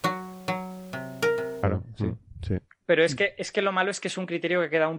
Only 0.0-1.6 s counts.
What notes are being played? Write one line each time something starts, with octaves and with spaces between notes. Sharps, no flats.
F#3 F#4
F#3
C3
A#4
C3